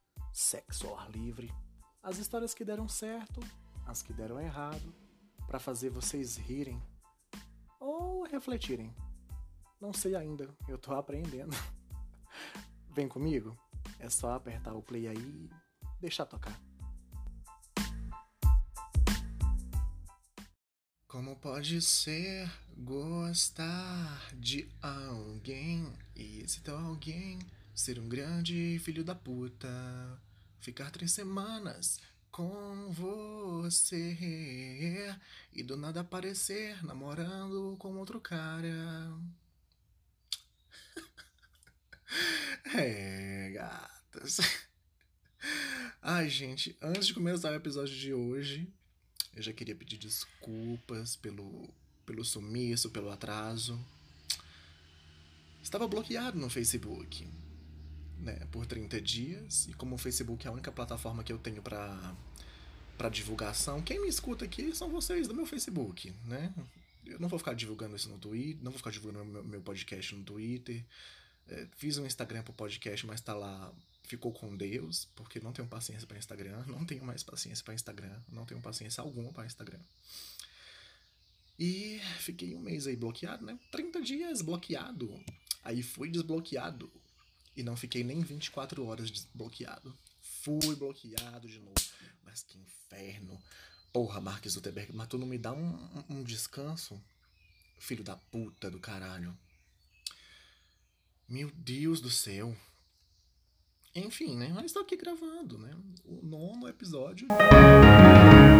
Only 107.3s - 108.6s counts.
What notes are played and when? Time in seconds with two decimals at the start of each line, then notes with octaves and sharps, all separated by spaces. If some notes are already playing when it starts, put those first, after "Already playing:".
Already playing: G#3
107.39 D#5
107.51 C#2 C#3
107.61 G#3
107.82 G#2 A#4
107.99 F#2
108.04 D#4
108.15 G#2
108.26 A#4
108.31 C#2 C#3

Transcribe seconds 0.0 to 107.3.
sexo ao ar livre, as histórias que deram certo, as que deram errado, para fazer vocês rirem ou refletirem. Não sei ainda, eu tô aprendendo. Vem comigo? É só apertar o play aí deixar tocar. Como pode ser gostar de alguém e esse tal alguém ser um grande filho da puta? Ficar três semanas com você e do nada aparecer namorando com outro cara. é, gatas. Ai, gente, antes de começar o episódio de hoje, eu já queria pedir desculpas pelo, pelo sumiço, pelo atraso. Estava bloqueado no Facebook, né, por 30 dias, e como o Facebook é a única plataforma que eu tenho para para divulgação, quem me escuta aqui são vocês do meu Facebook, né? Eu não vou ficar divulgando isso no Twitter, não vou ficar divulgando meu, meu podcast no Twitter. É, fiz um Instagram pro podcast, mas tá lá ficou com Deus, porque não tenho paciência para Instagram, não tenho mais paciência para Instagram, não tenho paciência alguma para Instagram. E fiquei um mês aí bloqueado, né? 30 dias bloqueado. Aí fui desbloqueado. E não fiquei nem 24 horas desbloqueado. Fui bloqueado de novo. Mas que inferno. Porra, Mark Zuckerberg, mas tu não me dá um, um descanso? Filho da puta do caralho. Meu Deus do céu. Enfim, né? Mas estou aqui gravando, né? O nono episódio